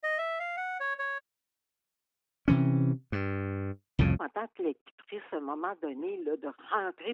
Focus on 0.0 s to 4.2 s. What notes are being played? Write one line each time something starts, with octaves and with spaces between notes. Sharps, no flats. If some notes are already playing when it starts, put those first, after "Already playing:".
D#5
E5
F5
F#5
C#5
C#5
C3 E3 C#4
G2
C2 F2 A2 C#3